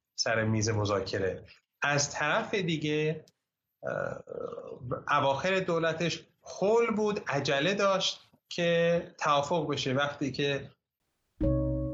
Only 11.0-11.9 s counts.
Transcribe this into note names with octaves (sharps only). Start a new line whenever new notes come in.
B1 C3 D#4 C#5